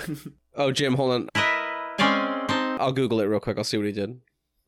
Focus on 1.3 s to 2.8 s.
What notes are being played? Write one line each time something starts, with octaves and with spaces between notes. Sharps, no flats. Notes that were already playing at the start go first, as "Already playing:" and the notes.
E4 A#4 B4 D#5 E5
G#3 C4 C#4 D5 F5 G#5
C4 D#4 A5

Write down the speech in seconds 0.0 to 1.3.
Oh, Jim, hold on.